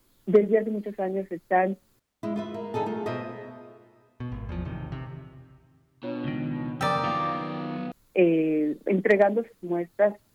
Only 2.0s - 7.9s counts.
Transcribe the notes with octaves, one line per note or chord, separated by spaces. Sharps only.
G#3 E4
F4 B4 E5
A#3
D3 D#4 G#4 A4
A3 F4 G#4
B2 F4 C5 D#5 E5
B2
G#1
E2 F3
A1 C3 D#3
C3
B2 D4 F4 C#5
C#2 D#3
F2 C#3 A#3 D5 G5 A#5 D#6 E6
D#3 F#3 B3 F4 F5 D#6